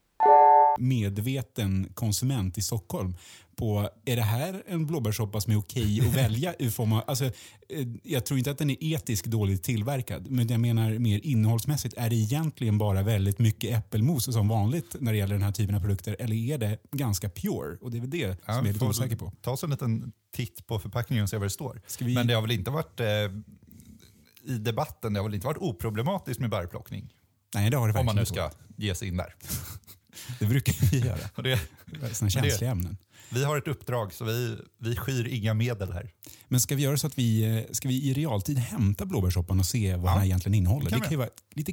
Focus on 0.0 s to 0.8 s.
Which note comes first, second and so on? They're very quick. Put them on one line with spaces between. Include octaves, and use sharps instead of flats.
A5 F#5 G#4 D5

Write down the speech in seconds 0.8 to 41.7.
medveten konsument i Stockholm på är det här en blåbärssoppa som är okej att välja ur form av, alltså, eh, Jag tror inte att den är etiskt dåligt tillverkad, men jag menar mer innehållsmässigt. Är det egentligen bara väldigt mycket äppelmos som vanligt när det gäller den här typen av produkter eller är det ganska pure? Och det är väl det som jag är lite osäker på. Ta oss en liten titt på förpackningen och se vad det står. Vi- Men det har väl inte varit eh, i debatten, det har väl inte varit oproblematiskt med bärplockning? Nej, det har det Om man nu verkligen ska ge sig in där. inte. Det brukar vi göra. Och det, Sådana känsliga ämnen. vi har ett uppdrag så vi, vi skyr inga medel här. Men ska vi göra så att vi, eh, ska vi i realtid hämta blåbärssoppan och se vad den här egentligen innehåller? det Det kan kan, vi. ju vara lite